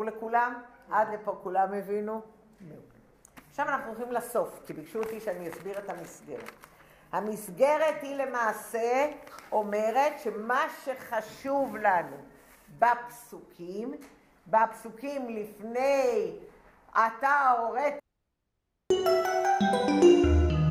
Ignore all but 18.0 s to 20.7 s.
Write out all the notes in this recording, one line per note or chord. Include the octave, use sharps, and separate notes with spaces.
F#4
E5
F#5
G5
G3
B4
D4
F4
D#2
D#3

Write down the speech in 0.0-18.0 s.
לכולם? עד לפה כולם הבינו? עכשיו אנחנו הולכים לסוף, כי ביקשו אותי שאני אסביר את המסגרת. המסגרת היא למעשה אומרת שמה שחשוב לנו בפסוקים, בפסוקים לפני אתה הורית